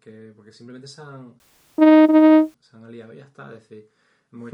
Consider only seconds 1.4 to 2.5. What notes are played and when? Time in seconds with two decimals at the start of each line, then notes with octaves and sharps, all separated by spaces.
1.78 D#4
2.09 D#4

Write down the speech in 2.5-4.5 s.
se han aliado y ya está. Es decir, hemos